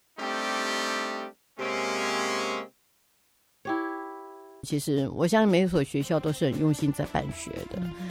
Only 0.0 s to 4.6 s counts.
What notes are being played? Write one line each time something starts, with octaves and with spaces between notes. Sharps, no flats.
G3 A3 C4 D4 D#4 G4
C3 G#3 A#3 C4 C#4
E4 G4 C#5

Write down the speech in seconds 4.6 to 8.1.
其实，我相信每一所学校都是很用心在办学的。